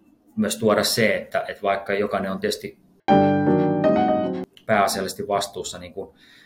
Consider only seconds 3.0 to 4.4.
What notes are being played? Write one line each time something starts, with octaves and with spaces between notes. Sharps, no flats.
G2 D3 G3 D4 G5
D#3 F#3 A#3 D4
A2 G3 C4 D#4 D#5
F#5
D#5
F#3 C4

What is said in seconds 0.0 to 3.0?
myös tuoda se, että, että vaikka jokainen on tietysti